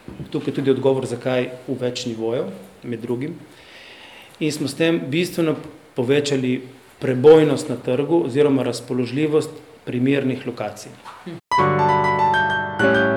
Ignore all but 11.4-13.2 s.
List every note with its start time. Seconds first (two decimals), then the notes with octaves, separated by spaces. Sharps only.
11.51 B5
11.58 G2 D3 F#3 C#6
11.79 A5
11.89 B5
12.04 B5
12.19 A5
12.34 G6
12.50 G6
12.79 A2 G3 C#4 F#6
12.94 G6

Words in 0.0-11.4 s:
Tukaj je tudi odgovor, zakaj v več nivojev, med drugim. In smo s tem bistveno povečali prebojnost na trgu oziroma razpoložljivost primernih lokacij.